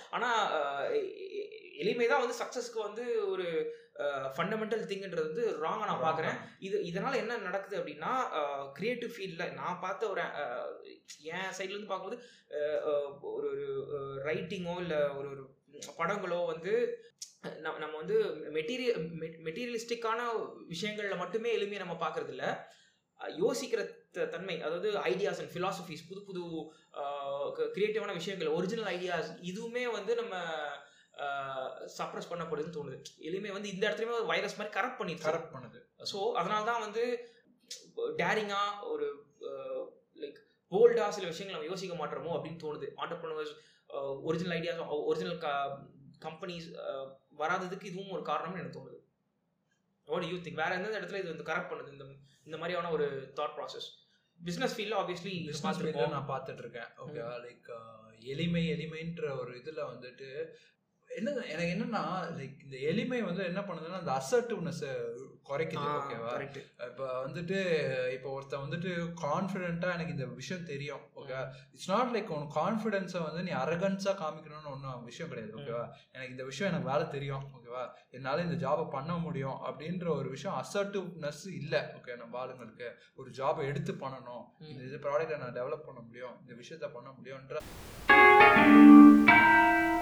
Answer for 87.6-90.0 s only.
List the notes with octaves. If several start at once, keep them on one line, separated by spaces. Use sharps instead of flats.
F#4 G#4 C#5
A4 D#5 F5
A3 D4 G4
E4 F5 A#5 G6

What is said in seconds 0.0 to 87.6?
ஆனா எளிமை தான் வந்து சக்சஸ்க்கு வந்து ஒரு ஃபண்டமெண்டல் திங்ன்றது வந்து ராங்கா நான் பார்க்குறேன். இது இதனால என்ன நடக்குது அப்படின்னா கிரியேட்டிவ் ஃபீல்டில் நான் பார்த்த ஒரு என் சைட்லேருந்து பார்க்கும்போது ஒரு ஒரு ரைட்டிங்கோ இல்லை ஒரு ஒரு படங்களோ வந்து நம்ம நம்ம வந்து மெட்டீரியல் மெட்டீரியலிஸ்டிக்கான விஷயங்களில் மட்டுமே எளிமையை நம்ம பார்க்கறது இல்ல யோசிக்கிற தன்மை அதாவது ஐடியாஸ் அண்ட் ஃபிலாசபிஸ் புது புது கிரியேட்டிவான விஷயங்கள் ஒரிஜினல் ஐடியாஸ் இதுவுமே வந்து நம்ம சப்ரஸ் பண்ணப்படுதுன்னு தோணுது. எளிமை வந்து இந்த இடத்துலயுமே ஒரு வைரஸ் மாதிரி கரெக்ட் பண்ணிடுச்சு. கரெக்ட் பண்ணுது. ஸோ அதனால தான் வந்து டேரிங்கா ஒரு லைக் போல்டா சில விஷயங்கள் நம்ம யோசிக்க மாட்டோமோ அப்படின்னு தோணுது. Entrepreneurs original ideas original companies வராததுக்கு இதுவும் ஒரு காரணம்னு எனக்கு தோணுது. வாட் யூ திங்க் வேற எந்தெந்த இடத்துல இது வந்து கரெக்ட் பண்ணுது? இந்த இந்த மாதிரியான ஒரு தாட் ப்ராசஸ் பிசினஸ் ஃபீல்டில் ஆப்வியஸ்லி பிஸ்னஸ் நான் பார்த்துட்டு இருக்கேன். ஓகேவா லைக் எளிமை எளிமைன்ற ஒரு இதுல வந்துட்டு என்ன எனக்கு என்னன்னா லைக் இந்த எளிமை வந்து என்ன பண்ணுதுன்னா அந்த அசர்ட்டிவ்னஸ் குறைக்குது ஓகேவா இப்போ வந்துட்டு இப்போ ஒருத்தன் வந்துட்டு கான்ஃபிடென்ட்டாக எனக்கு இந்த விஷயம் தெரியும் ஓகே இட்ஸ் நாட் லைக் உன் கான்ஃபிடென்ஸை வந்து நீ அரகன்ஸாக காமிக்கணும்னு ஒன்றும் விஷயம் கிடையாது ஓகேவா எனக்கு இந்த விஷயம் எனக்கு வேலை தெரியும் ஓகேவா என்னால் இந்த ஜாபை பண்ண முடியும் அப்படின்ற ஒரு விஷயம் அசர்ட்டிவ்னஸ் இல்லை ஓகே நம்ம ஆளுங்களுக்கு. ஒரு ஜாபை எடுத்து பண்ணணும் இந்த இது ப்ராடக்ட்டை நான் டெவலப் பண்ண முடியும் இந்த விஷயத்த பண்ண முடியும்ன்ற